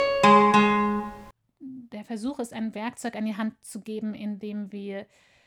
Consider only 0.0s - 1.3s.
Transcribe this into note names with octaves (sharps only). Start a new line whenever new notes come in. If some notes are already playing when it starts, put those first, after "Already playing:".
Already playing: C#5
G#3
G#3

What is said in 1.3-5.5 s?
der Versuch ist, ein Werkzeug an die Hand zu geben, in dem wir